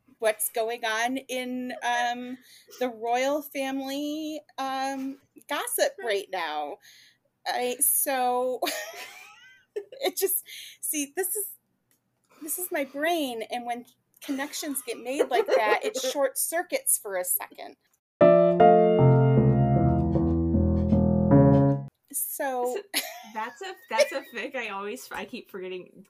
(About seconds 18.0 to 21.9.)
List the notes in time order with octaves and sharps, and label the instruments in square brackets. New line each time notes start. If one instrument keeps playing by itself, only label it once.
[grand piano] F3 D5 E5
A3 D#5 F5
C3
C#2
E2
E2
E1
E1
C#3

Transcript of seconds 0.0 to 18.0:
what's going on in um, the royal family um, gossip right now. I so it just see this is this is my brain, and when connections get made like that, it short circuits for a second.